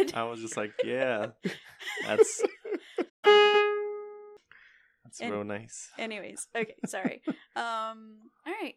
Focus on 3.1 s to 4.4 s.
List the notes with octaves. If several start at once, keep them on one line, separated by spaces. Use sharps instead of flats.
G#4